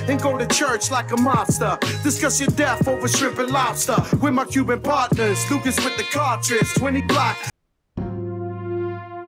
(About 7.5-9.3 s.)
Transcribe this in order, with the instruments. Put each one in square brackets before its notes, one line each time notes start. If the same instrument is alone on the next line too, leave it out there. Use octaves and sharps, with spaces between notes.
[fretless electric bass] G#2 F#3 C4 [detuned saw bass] F4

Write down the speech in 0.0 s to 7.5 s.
And go to church like a mobster. Discuss your death over shrimp and lobster. With my Cuban partners, Lucas with the cartridge, 20 block.